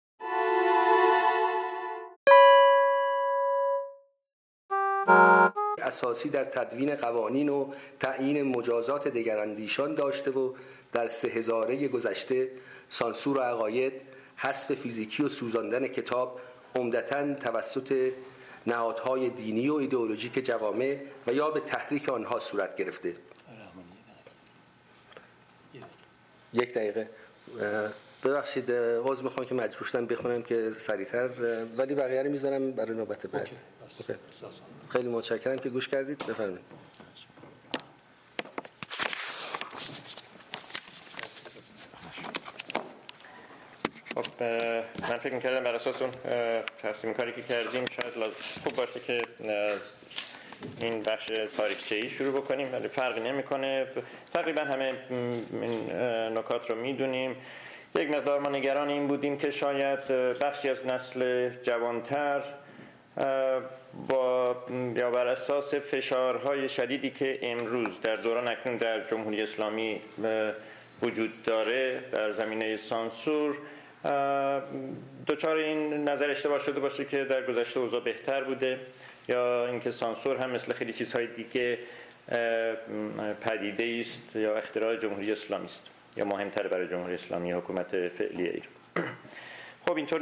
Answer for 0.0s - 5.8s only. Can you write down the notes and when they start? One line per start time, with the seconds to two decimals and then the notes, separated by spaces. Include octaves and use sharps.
0.23 F4 F#4 A4 A5 B5
2.27 C#5 B5
4.71 G4
5.07 F#3 G#3 A#4
5.56 G#4